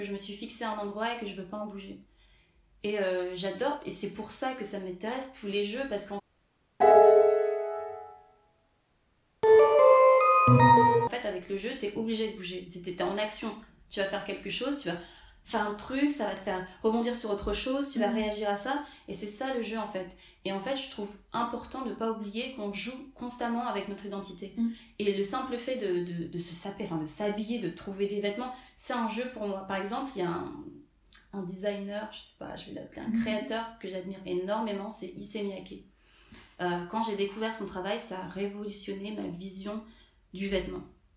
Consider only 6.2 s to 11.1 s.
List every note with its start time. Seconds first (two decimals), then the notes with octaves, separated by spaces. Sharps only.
6.80 G#4 A4 D#5 E5 F#5 G#5
9.43 A4
9.59 D5
9.79 C5
10.21 D#6
10.47 B2
10.60 A#5
10.77 A#4